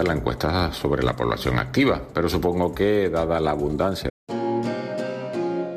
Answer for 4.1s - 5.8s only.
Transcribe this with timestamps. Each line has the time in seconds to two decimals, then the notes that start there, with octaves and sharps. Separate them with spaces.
4.29 A#2 G3 A#3 C#4 F4
4.63 C3 G3 C4 D#4 G4
4.98 C3 G3 C4 D#4 G4
5.33 F3 G#3 C#4 F4